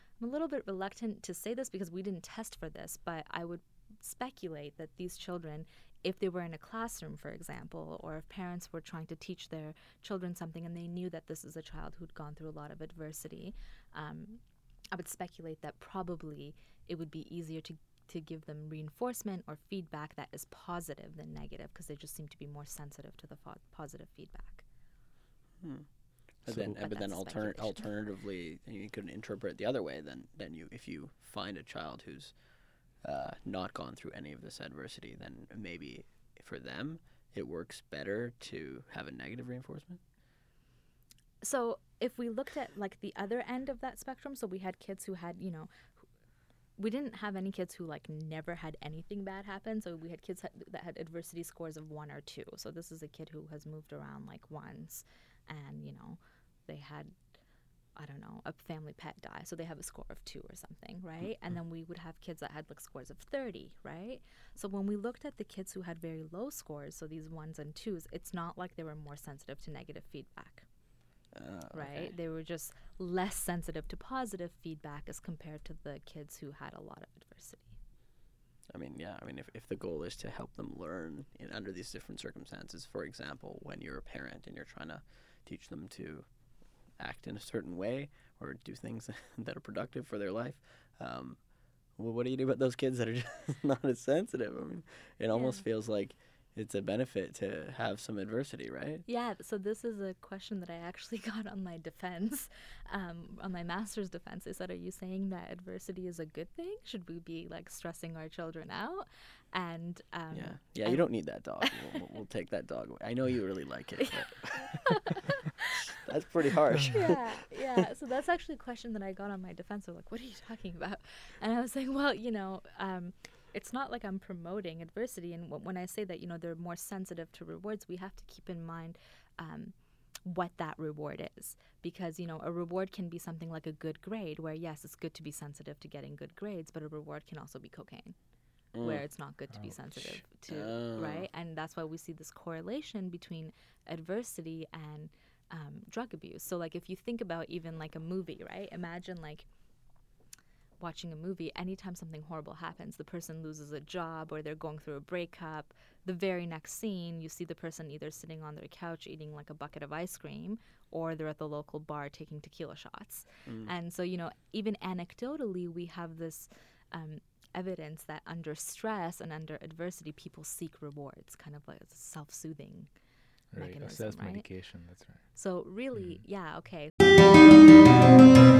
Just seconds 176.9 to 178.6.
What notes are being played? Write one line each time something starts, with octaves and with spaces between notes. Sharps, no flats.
G4
G3
D#4
D#4
G3
B2
C4
C4
B2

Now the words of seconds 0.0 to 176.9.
I'm a little bit reluctant to say this because we didn't test for this, but I would speculate that these children, if they were in a classroom, for example, or if parents were trying to teach their children something and they knew that this is a child who'd gone through a lot of adversity, um, I would speculate that probably it would be easier to to give them reinforcement or feedback that is positive than negative because they just seem to be more sensitive to the fo- positive feedback. But So- then, But but then alter- alternatively, you could interpret it the other way. Then, then you, if you find a child who's uh, not gone through any of this adversity, then maybe for them it works better to have a negative reinforcement. so if we looked at like the other end of that spectrum so we had kids who had you know we didn't have any kids who like never had anything bad happen so we had kids that had adversity scores of one or two so this is a kid who has moved around like once and you know they had I don't know, a family pet die. So they have a score of two or something, right? And then we would have kids that had like scores of 30, right? So when we looked at the kids who had very low scores, so these ones and twos, it's not like they were more sensitive to negative feedback Uh, right? okay. They were just less sensitive to positive feedback as compared to the kids who had a lot of adversity. I mean, yeah. I mean, if, if the goal is to help them learn in, under these different circumstances, for example, when you're a parent and you're trying to teach them to act in a certain way or do things that are productive for their life, um, well, what do you do about those kids that are just not as sensitive? I mean, it almost feels like it's a benefit to have some adversity, right? Yeah, so this is a question that I actually got on my defense, um, on my master's defense. They said, Are you saying that adversity is a good thing? Should we be like stressing our children out? And um, Yeah. Yeah, you don't need that dog. We'll, we'll, take that dog away. I know you really like it. But that's pretty harsh. yeah, yeah. So that's actually a question that I got on my defense. They're like, "What are you talking about?" And I was saying, "Well, you know, um, it's not like I'm promoting adversity. And wh- when I say that, you know, they're more sensitive to rewards, we have to keep in mind." Um, what that reward is because you know a reward can be something like a good grade where yes it's good to be sensitive to getting good grades but a reward can also be cocaine where it's not good to be sensitive to Oh. right and that's why we see this correlation between adversity and um, drug abuse so like if you think about even like a movie right imagine like watching a movie, anytime something horrible happens, the person loses a job or they're going through a breakup, the very next scene, you see the person either sitting on their couch eating like a bucket of ice cream or they're at the local bar taking tequila shots. And so, you know, even anecdotally, we have this um, evidence that under stress and under adversity, people seek rewards, kind of like self soothing. Right. Mechanism, self right? medication. That's right. So really, yeah, okay.